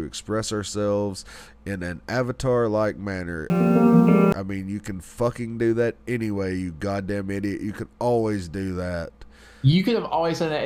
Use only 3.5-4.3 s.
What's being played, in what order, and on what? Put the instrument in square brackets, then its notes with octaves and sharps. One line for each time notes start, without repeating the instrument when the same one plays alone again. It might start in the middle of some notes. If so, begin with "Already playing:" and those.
Already playing: [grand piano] F3 [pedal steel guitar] G3
[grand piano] A#3
A#3
F3
[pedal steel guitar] G3 [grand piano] G#3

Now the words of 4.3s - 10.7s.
I mean, you can fucking do that anyway, you goddamn idiot. You can always do that. You could have always done that.